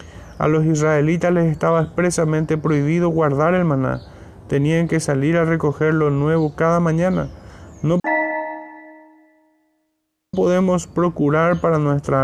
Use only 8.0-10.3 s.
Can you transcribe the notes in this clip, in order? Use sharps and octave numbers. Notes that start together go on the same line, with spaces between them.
D#4 D#5 F5 A#5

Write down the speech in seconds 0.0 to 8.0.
A los israelitas les estaba expresamente prohibido guardar el maná. Tenían que salir a recoger lo nuevo cada mañana. No